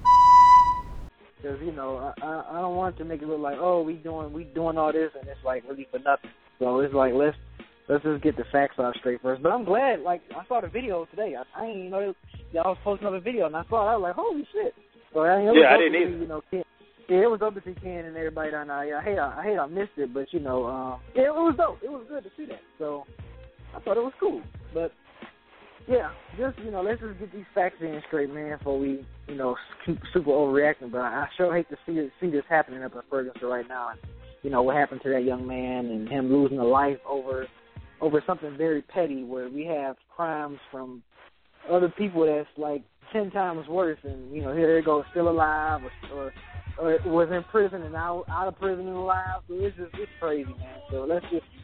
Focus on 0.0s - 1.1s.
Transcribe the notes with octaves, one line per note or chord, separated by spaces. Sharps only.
B5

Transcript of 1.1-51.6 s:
Because you know I I don't want to make it look like oh we doing we doing all this and it's like really for nothing. So it's like let's let's just get the facts out straight first. But I'm glad like I saw the video today. I, I didn't even know y'all was posting another video and I saw it. I was like holy shit. So I mean, yeah, I didn't either. You know, Ken, yeah, it was dope to see Ken and everybody down there. I hate I, I hate I missed it, but you know, um, yeah, it was dope. It was good to see that. So I thought it was cool. But yeah, just you know, let's just get these facts in straight, man, before we you know keep super overreacting. But I sure hate to see see this happening up in Ferguson right now, and you know what happened to that young man and him losing a life over over something very petty, where we have crimes from other people that's like ten times worse, and you know here they go still alive or, or or was in prison and out out of prison and alive. So it's just it's crazy, man. So let's just